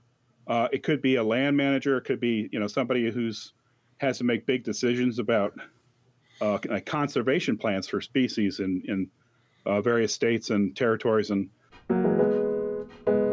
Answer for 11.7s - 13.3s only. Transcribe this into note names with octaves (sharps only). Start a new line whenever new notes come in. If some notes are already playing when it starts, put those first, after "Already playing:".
F#3 A#3
E3 G#3
G#3 B3
G#3 B3